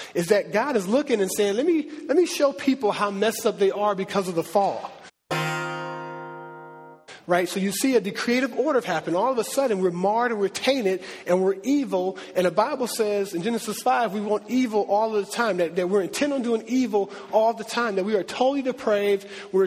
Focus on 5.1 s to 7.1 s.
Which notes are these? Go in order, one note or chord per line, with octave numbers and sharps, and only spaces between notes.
D#3 C4 F4